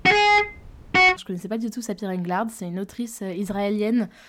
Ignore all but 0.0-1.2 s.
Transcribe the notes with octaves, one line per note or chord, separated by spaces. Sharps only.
F#4
G#4
F#4